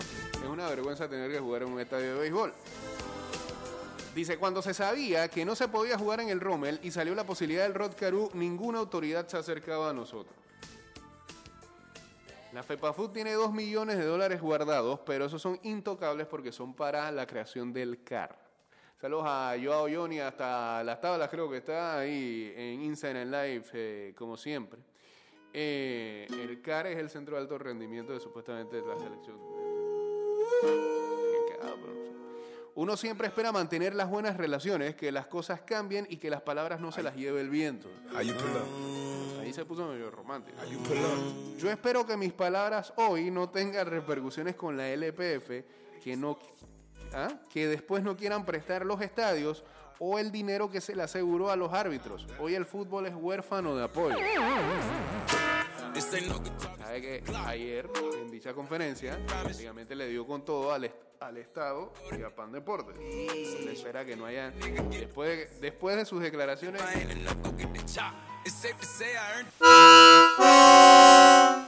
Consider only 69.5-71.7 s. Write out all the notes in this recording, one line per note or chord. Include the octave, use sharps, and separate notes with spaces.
E4 B4 F6
C4 C#4 F#4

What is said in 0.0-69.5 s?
Es una vergüenza tener que jugar en un estadio de béisbol. Dice, cuando se sabía que no se podía jugar en el Rommel y salió la posibilidad del Rod Caru, ninguna autoridad se acercaba a nosotros. La FEPAFUT tiene 2 millones de dólares guardados, pero esos son intocables porque son para la creación del CAR. Saludos a Joao Yoni hasta las tablas, creo que está ahí en Instagram Live, eh, como siempre. Eh, el CAR es el centro de alto rendimiento de supuestamente la selección. Uno siempre espera mantener las buenas relaciones, que las cosas cambien y que las palabras no se las lleve el viento. Se puso medio romántico. Yo espero que mis palabras hoy no tengan repercusiones con la LPF, que no ¿ah? que después no quieran prestar los estadios o el dinero que se le aseguró a los árbitros. Hoy el fútbol es huérfano de apoyo. Sabe que ayer en dicha conferencia prácticamente le dio con todo al, al Estado y a Pan Deportes. Se le espera que no haya después de, después de sus declaraciones